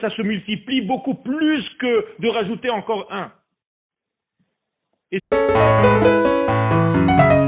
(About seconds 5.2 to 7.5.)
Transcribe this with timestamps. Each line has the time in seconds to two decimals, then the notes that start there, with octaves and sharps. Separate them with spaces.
5.32 C#4 A4
5.49 A4
5.55 A2
5.60 D#5
5.66 C#5
5.78 G#3
5.83 B4
5.95 A4
6.02 E4 B4
6.25 C#4
6.48 A2
6.71 E3
6.94 F#2
7.08 F#5
7.18 C#3 E5
7.30 D#5